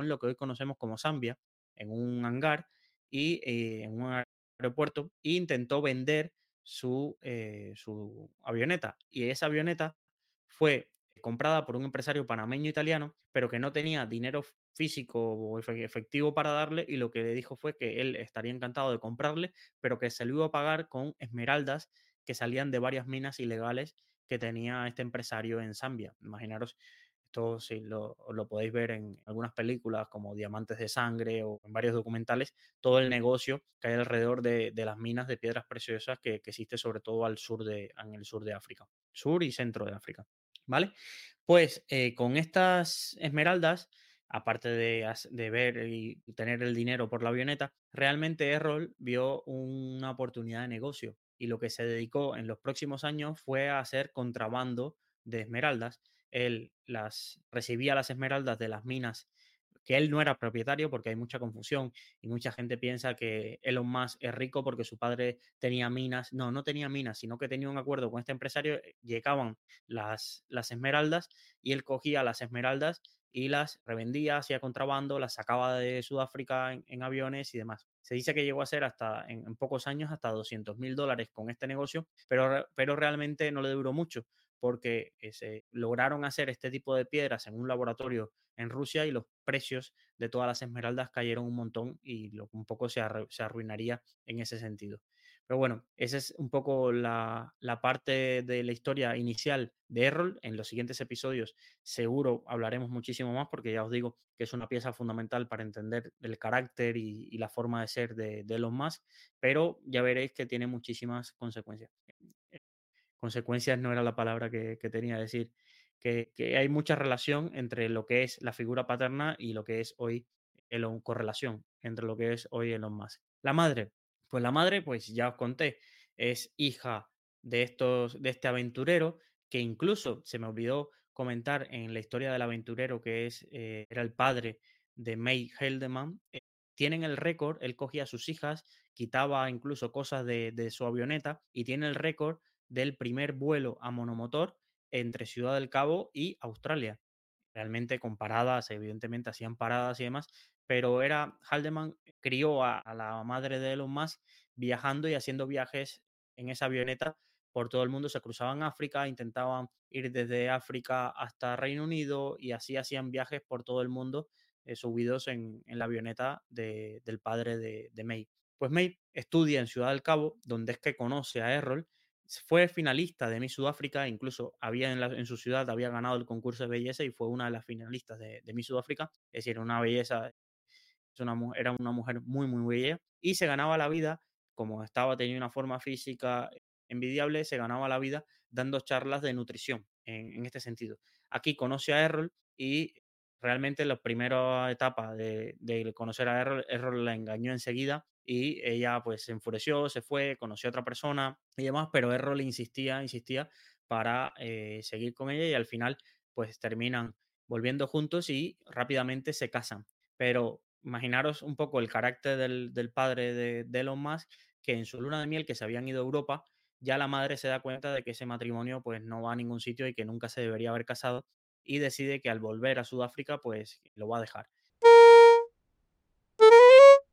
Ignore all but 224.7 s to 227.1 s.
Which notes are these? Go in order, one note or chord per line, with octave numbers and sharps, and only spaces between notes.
A#4
A4
A#4
B4
C5
C#5